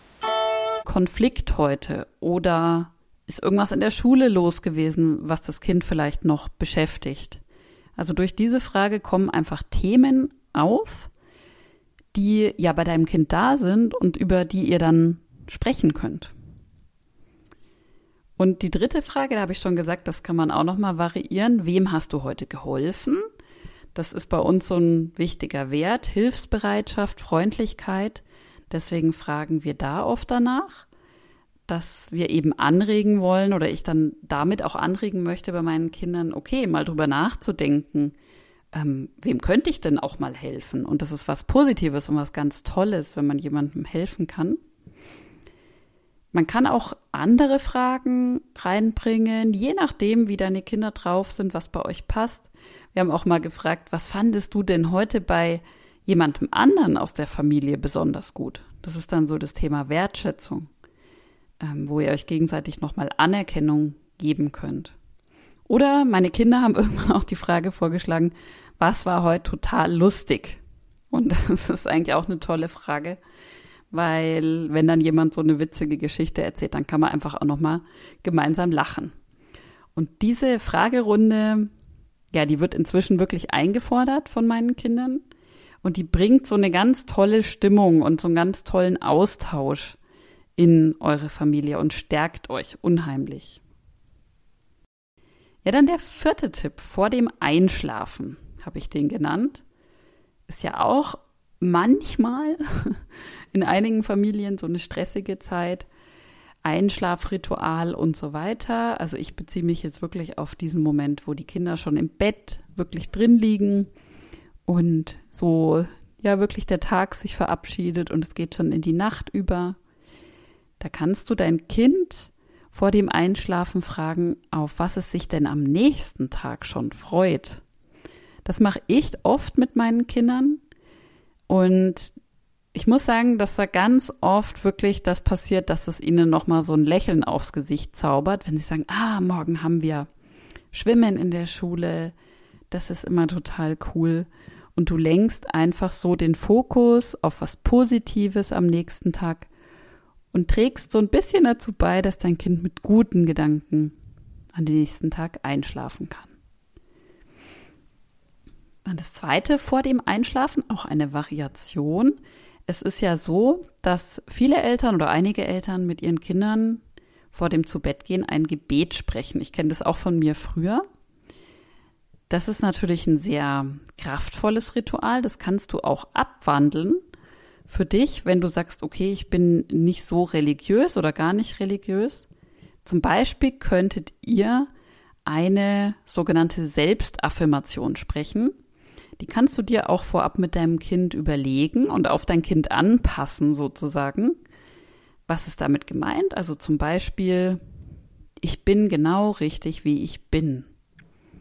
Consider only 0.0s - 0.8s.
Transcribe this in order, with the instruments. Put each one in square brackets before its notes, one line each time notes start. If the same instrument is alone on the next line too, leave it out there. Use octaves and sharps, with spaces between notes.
[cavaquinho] F#4 E5 [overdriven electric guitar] A4